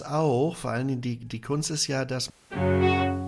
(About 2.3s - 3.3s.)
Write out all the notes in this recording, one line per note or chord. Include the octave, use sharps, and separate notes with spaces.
F#2 C#3 F#3 G4
F#4